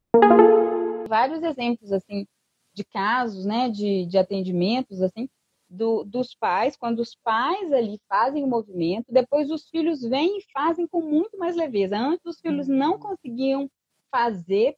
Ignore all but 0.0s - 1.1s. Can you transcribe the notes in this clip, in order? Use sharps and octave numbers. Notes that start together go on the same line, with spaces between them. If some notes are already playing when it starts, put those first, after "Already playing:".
A#3
G#4
F4
A4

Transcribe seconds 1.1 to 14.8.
vários exemplos assim de casos, né, de, de atendimentos assim do, dos pais, quando os pais ali fazem o movimento, depois os filhos vêm e fazem com muito mais leveza. Antes os filhos não conseguiam fazer,